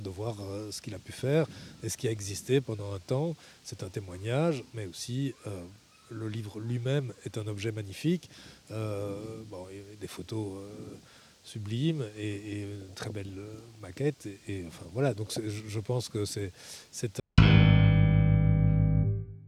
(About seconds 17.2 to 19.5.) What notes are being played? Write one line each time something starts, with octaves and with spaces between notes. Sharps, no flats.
G#1 G2